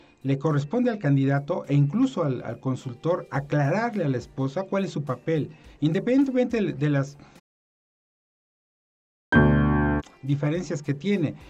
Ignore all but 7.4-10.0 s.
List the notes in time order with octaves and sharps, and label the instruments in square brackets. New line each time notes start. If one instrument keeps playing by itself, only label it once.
[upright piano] D2 B2 D4 G6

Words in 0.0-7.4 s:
Le corresponde al candidato e incluso al, consultor aclararle a la esposa cuál es su papel, independientemente de las